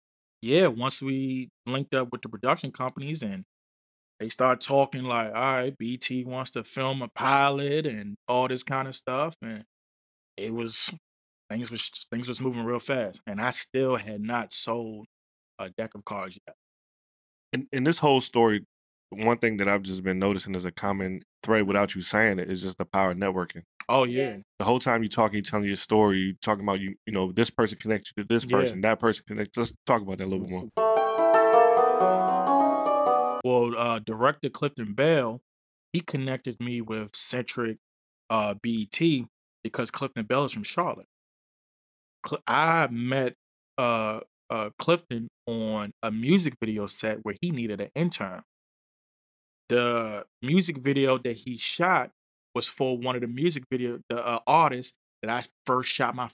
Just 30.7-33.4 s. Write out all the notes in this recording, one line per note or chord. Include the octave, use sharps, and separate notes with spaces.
A3
G5
E4
A4
A#3
B3
F#3
C4
C#4
D#4
D5
B3